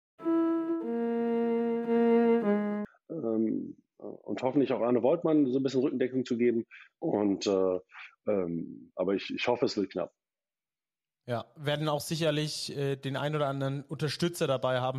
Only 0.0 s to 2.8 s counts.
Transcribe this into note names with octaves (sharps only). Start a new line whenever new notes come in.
E4
A#3
A#3
G#3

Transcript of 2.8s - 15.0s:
Ähm, und hoffentlich auch Arne Woltmann so ein bisschen Rückendeckung zu geben. Und äh, ähm, aber ich, ich hoffe, es wird knapp. Ja, werden auch sicherlich äh, den ein oder anderen Unterstützer dabei haben.